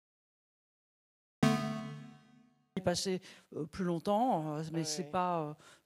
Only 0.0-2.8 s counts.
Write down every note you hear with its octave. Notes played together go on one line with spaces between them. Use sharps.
D3 A3 B3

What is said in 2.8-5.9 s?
y passer euh, plus longtemps, euh, mais Ouais, c'est pas.